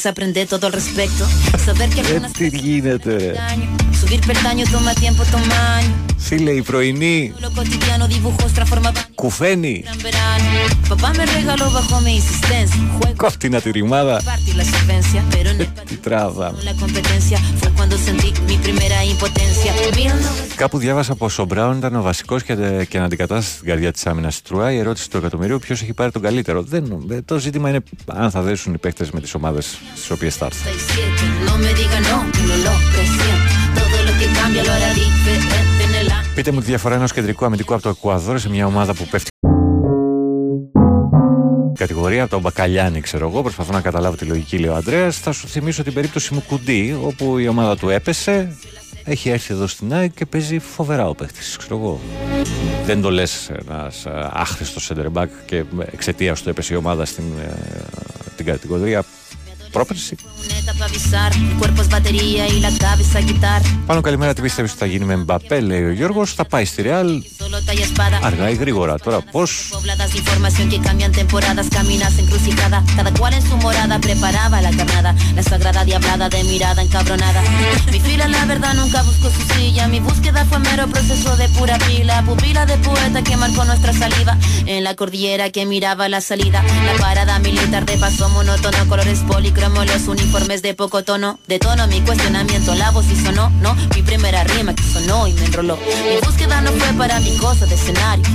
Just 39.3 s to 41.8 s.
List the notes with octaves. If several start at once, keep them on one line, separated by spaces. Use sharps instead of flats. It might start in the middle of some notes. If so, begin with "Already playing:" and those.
F2 D3
C#3
F2 C#3 G#3 B3
D3 B3 C4